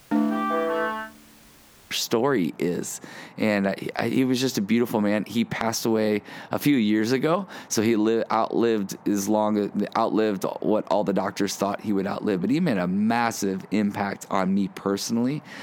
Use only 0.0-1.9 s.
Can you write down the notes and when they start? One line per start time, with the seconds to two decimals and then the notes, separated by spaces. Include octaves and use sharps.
0.11 E3 A3 D4
0.30 G4
0.50 E3
0.68 A3